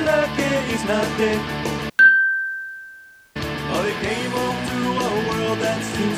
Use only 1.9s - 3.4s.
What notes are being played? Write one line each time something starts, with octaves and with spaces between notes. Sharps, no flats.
G6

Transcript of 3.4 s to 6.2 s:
He came home to a world that seems